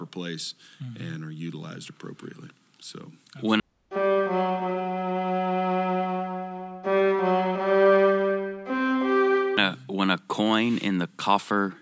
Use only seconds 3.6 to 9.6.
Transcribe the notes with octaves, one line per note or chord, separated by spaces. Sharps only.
G3
F#3
F#3
G3
F#3
G3
C4
G4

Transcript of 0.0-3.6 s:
place and are utilized appropriately. So When